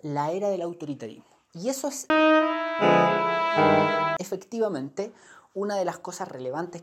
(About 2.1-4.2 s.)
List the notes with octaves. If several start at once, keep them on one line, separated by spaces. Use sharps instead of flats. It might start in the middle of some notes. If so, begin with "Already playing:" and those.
Already playing: D#4
E4
D3 F3 G#3 B3
G2 D#3 G#3